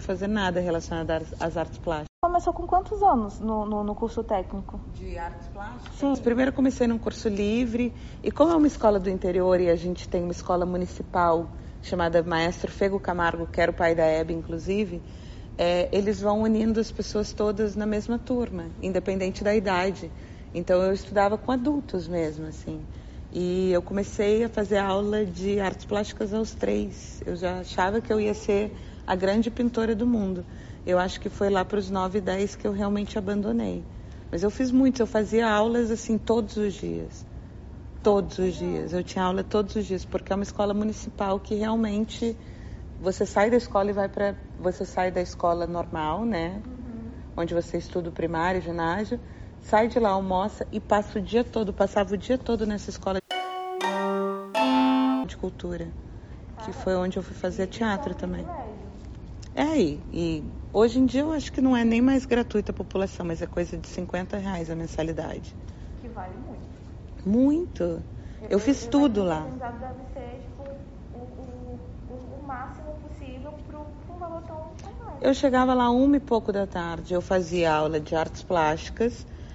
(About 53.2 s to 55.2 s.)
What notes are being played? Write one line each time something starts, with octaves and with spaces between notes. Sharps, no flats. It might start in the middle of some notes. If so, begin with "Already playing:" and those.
F#4 F#5
G3 G4 A#5
A3 C4 A5